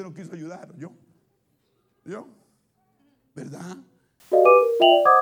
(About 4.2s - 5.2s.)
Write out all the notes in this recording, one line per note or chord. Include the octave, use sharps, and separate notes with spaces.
F#4 G4 A4 D5 D#5 F5
G4 B4 G#5 D6 D#7
A#4
F4 D#5 E5 G5 F7 F#7
D5
C5 D#5 F#5 D6 D#6 G#6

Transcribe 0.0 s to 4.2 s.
no quiso ayudar. Yo. Yo. ¿Verdad?